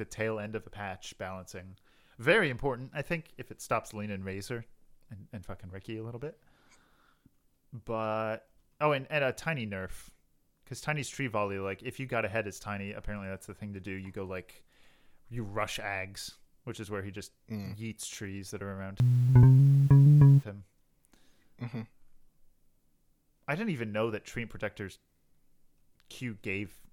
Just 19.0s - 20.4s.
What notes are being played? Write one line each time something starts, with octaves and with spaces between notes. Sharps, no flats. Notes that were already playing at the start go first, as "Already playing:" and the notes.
Already playing: B2
C3
B2
C3
C#3
C#3
D3
C#3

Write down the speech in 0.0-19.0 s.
tail end of the patch balancing. Very important, I think, if it stops Lina and Razor and, and fucking Riki a little bit. But oh, and, and a tiny nerf because Tiny's tree volley. Like if you got ahead as Tiny, apparently that's the thing to do. You go like you rush Ags, which is where he just yeets trees that are around